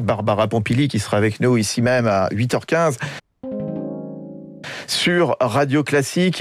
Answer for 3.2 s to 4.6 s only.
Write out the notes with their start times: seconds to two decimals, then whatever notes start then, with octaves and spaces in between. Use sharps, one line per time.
3.43 C4
3.52 G#3
3.60 D#3
3.68 F#3
3.76 C#4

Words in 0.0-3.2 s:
Barbara Pompili, qui sera avec nous ici même à 8h15